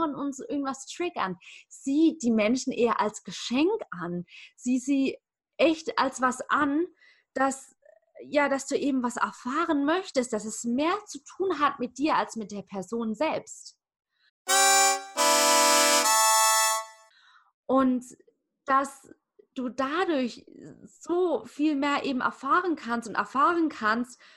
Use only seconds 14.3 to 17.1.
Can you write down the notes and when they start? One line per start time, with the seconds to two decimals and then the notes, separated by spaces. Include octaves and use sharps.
14.49 C#4 G4 G5
15.18 B3 D4 E4
16.05 E5 A5 C#6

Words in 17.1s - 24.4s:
Und dass du dadurch so viel mehr eben erfahren kannst und erfahren kannst,